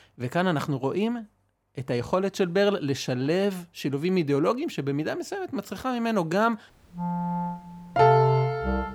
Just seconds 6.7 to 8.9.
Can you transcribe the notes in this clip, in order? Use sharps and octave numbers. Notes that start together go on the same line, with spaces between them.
F3
C3 A4 F5
C2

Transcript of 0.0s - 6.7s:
וכאן אנחנו רואים את היכולת של ברל לשלב שילובים אידיאולוגיים שבמידה מסוימת מצריכה ממנו גם